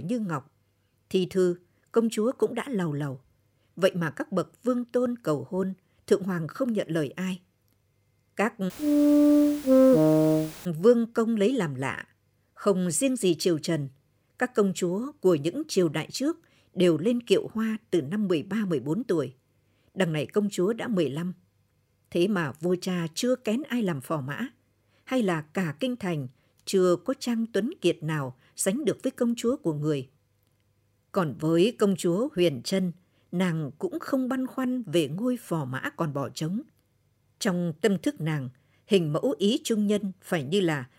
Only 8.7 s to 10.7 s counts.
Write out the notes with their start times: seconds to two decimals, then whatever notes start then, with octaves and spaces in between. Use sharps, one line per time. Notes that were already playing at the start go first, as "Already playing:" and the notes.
8.82 D4
9.67 C4
9.94 D#3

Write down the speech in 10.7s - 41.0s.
vương công lấy làm lạ, không riêng gì triều Trần, các công chúa của những triều đại trước đều lên kiệu hoa từ năm 13-14 tuổi. Đằng này công chúa đã 15. Thế mà vua cha chưa kén ai làm phò mã, hay là cả kinh thành chưa có trang tuấn kiệt nào sánh được với công chúa của người. Còn với công chúa Huyền Trân, nàng cũng không băn khoăn về ngôi phò mã còn bỏ trống. Trong tâm thức nàng, hình mẫu ý trung nhân phải như là